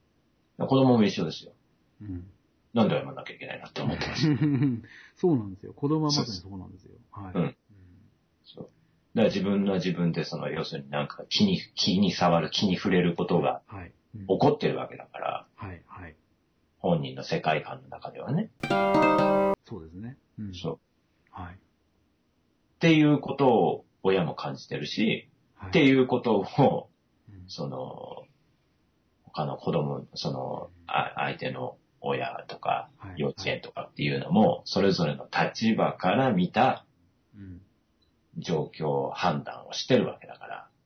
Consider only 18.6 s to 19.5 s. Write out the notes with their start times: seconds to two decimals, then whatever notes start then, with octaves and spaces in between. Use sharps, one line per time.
18.63 G5
18.70 G3 F5
18.94 D#4
19.02 C5
19.18 G3